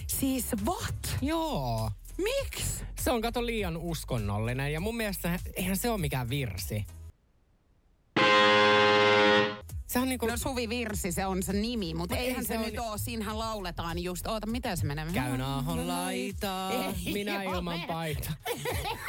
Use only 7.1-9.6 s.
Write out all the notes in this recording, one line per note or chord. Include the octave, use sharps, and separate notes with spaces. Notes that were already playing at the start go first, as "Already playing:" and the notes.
G#4 C5